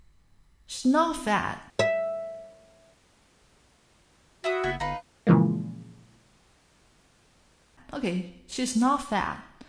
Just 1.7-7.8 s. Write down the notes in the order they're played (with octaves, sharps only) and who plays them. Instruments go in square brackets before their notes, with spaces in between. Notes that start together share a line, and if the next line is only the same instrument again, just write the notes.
[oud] E5
[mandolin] E4 E5 D#6 [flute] F#4
[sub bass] F#1 [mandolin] B3 E4 E5
[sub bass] G1 [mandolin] D#4 B4 [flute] F5
[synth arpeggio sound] A#2 C#3 E3 F3 G#3 A#3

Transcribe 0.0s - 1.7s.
She's not fat.